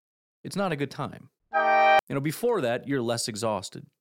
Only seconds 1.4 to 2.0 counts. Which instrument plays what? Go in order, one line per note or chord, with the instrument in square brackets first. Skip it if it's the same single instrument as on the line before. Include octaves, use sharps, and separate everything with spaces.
[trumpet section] A3 D#4 G4 D#5 G5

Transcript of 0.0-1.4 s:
It's not a good time.